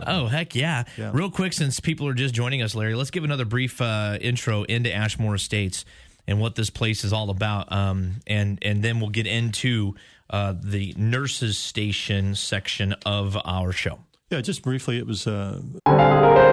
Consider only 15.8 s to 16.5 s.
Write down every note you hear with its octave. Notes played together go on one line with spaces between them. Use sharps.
D3 G3 C4 G#5
F5
G#4
A#4
C5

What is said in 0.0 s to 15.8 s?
of me. Oh heck yeah. Yeah. Real quick, since people are just joining us, Larry, let's give another brief uh, intro into Ashmore Estates and what this place is all about, um, and and then we'll get into uh, the nurses station section of our show. Yeah, just briefly, it was uh,